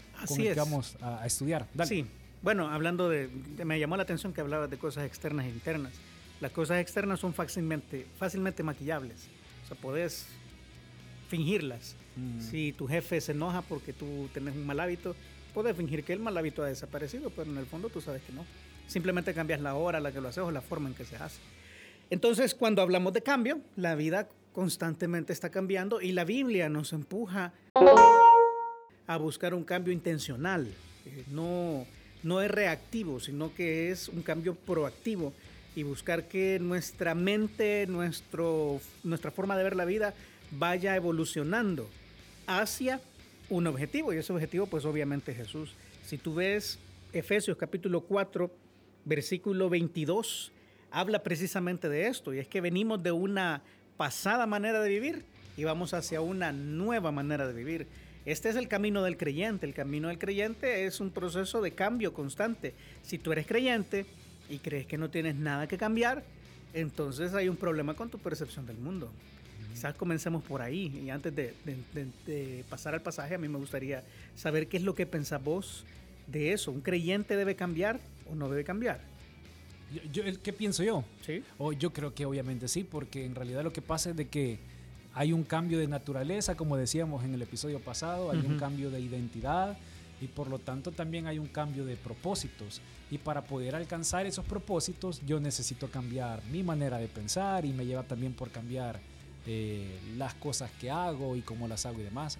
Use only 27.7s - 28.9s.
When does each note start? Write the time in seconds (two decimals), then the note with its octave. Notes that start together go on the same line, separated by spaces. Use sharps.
27.76 C4
27.81 F#3
27.86 C#4
27.91 A3
27.97 A#4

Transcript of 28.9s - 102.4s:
a buscar un cambio intencional. Eh, no no es reactivo, sino que es un cambio proactivo y buscar que nuestra mente, nuestro, nuestra forma de ver la vida vaya evolucionando hacia un objetivo y ese objetivo pues obviamente Jesús. Si tú ves Efesios capítulo 4, versículo 22, habla precisamente de esto y es que venimos de una pasada manera de vivir y vamos hacia una nueva manera de vivir. Este es el camino del creyente. El camino del creyente es un proceso de cambio constante. Si tú eres creyente y crees que no tienes nada que cambiar, entonces hay un problema con tu percepción del mundo. Quizás comencemos por ahí. Y antes de, pasar al pasaje, a mí me gustaría saber qué es lo que pensás vos de eso. ¿Un creyente debe cambiar o no debe cambiar? ¿Qué pienso yo? ¿Sí? O yo creo que obviamente sí, porque en realidad lo que pasa es de que hay un cambio de naturaleza, como decíamos en el episodio pasado, hay un cambio de identidad y por lo tanto también hay un cambio de propósitos. Y para poder alcanzar esos propósitos yo necesito cambiar mi manera de pensar y me lleva también por cambiar eh, las cosas que hago y cómo las hago y demás.